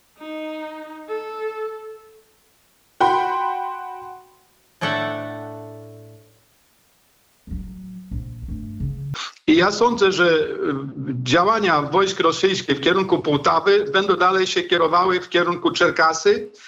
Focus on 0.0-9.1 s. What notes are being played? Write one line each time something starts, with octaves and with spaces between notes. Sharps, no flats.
D#4
A4
F#4 G5 B5 C6
A2 A3 D4 A4 E5 F#5
A1 F#3
A#1
G2 A3
C#3